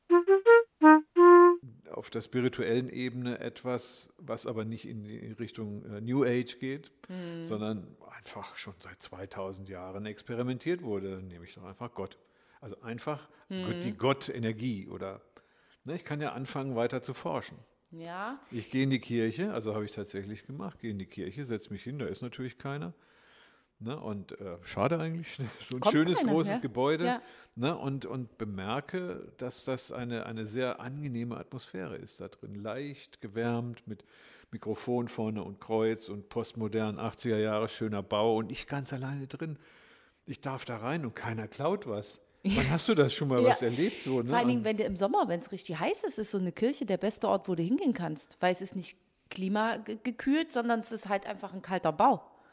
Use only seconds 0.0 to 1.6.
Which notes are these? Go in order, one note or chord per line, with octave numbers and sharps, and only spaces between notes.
F4
G4
A#4
D#4
F4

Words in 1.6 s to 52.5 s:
auf der spirituellen Ebene etwas, was aber nicht in die Richtung äh, New Age geht, sondern einfach schon seit 2000 Jahren experimentiert wurde? Dann nehme ich doch einfach Gott. Also einfach Gott, die Gott-Energie oder ne, ich kann ja anfangen, weiter zu forschen. Ja, Ich gehe in die Kirche, also habe ich tatsächlich gemacht, gehe in die Kirche, setze mich hin, da ist natürlich keiner. Ne? Und äh, schade eigentlich, so ein Kommt schönes, keiner, großes ja. Gebäude. Ja. Ne? Und, und bemerke, dass das eine, eine sehr angenehme Atmosphäre ist da drin. Leicht, gewärmt, mit Mikrofon vorne und Kreuz und postmodern, 80er Jahre, schöner Bau und ich ganz alleine drin. Ich darf da rein und keiner klaut was. Wann hast du das schon mal Ja. was erlebt? So, ne? Vor allen Dingen, wenn du im Sommer, wenn es richtig heiß ist, ist so eine Kirche der beste Ort, wo du hingehen kannst. Weil es ist nicht klimagekühlt, sondern es ist halt einfach ein kalter Bau.